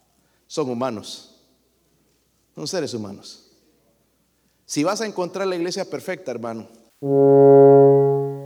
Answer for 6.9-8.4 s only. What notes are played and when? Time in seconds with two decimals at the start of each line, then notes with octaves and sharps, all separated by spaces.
7.04 C#3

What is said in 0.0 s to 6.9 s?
son humanos, son seres humanos. Si vas a encontrar la iglesia perfecta, hermano,